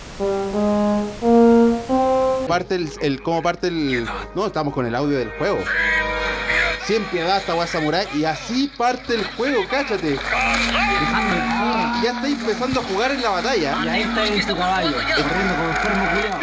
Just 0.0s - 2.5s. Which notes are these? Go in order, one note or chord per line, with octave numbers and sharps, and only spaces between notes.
G3
G#3
A#3
C4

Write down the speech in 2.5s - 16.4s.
parte el, el- cómo parte el. No, estamos con el audio del juego. Sin piedad esta weá samurai y así parte el juego, cáchate. Ya estáis empezando a jugar en la batalla. Y ahí está en tu caballo. Corriendo como enfermo culiao.